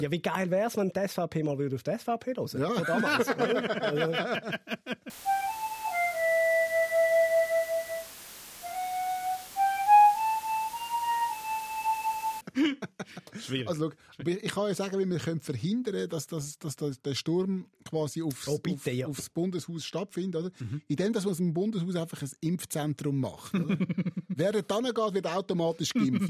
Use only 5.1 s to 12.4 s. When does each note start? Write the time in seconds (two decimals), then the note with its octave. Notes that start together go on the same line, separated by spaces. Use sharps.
5.26 G5
5.47 A5
5.69 A5
5.87 F#5
5.91 F5
6.12 E5
8.63 F5
8.71 F#5
9.57 G5
9.86 G#5
10.14 A5
10.43 A5
10.72 A#5
11.01 A#5
11.29 A5